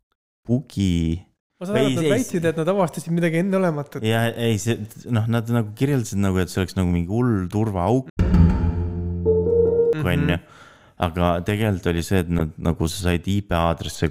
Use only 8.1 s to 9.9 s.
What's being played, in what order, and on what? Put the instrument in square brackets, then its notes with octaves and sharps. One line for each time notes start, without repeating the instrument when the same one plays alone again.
[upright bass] F2
E2
F2
[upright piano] A4
A#4
A#4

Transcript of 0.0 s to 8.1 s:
bugi ma saan aru, et nad väitsid, et nad avastasid midagi enneolematut. ja ei, see noh, nad nagu kirjeldasid nagu, et see oleks nagu mingi hull turvaauk